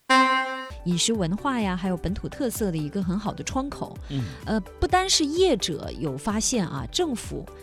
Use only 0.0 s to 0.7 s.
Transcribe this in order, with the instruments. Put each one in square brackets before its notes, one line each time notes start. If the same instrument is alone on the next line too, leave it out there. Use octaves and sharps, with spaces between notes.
[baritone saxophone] C4